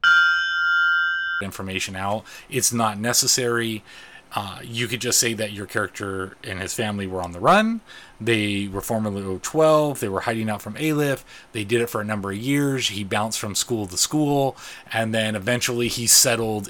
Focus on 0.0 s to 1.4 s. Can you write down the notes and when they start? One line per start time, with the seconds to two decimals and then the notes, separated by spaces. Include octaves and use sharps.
0.04 F6 G6 F#7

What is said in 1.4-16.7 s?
information out. It's not necessary. Uh, you could just say that your character and his family were on the run. They were formerly 12. They were hiding out from Aleph. They did it for a number of years. He bounced from school to school. And then eventually he settled